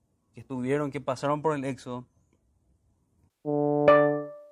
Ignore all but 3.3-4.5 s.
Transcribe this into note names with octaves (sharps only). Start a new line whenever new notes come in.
D3
D5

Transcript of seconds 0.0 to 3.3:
que estuvieron, que pasaron por el Éxodo.